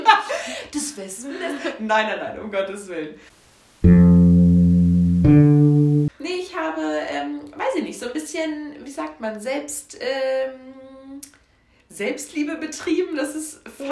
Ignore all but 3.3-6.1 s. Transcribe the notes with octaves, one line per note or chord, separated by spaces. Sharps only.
F2
D3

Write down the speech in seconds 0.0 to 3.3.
Ja, das Wespen? Nein, nein, nein, um Gottes Willen.